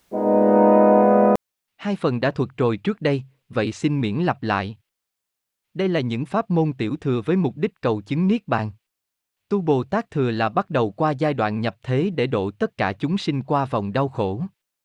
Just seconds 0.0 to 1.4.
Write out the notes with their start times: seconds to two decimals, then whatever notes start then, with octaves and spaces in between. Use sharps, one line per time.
0.12 A#2 G#3 B3 D#4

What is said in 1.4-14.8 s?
Hai phần đã thuật rồi trước đây, vậy xin miễn lặp lại. Đây là những pháp môn tiểu thừa với mục đích cầu chứng niết bàn. Tu Bồ Tát thừa là bắt đầu qua giai đoạn nhập thế để độ tất cả chúng sinh qua vòng đau khổ.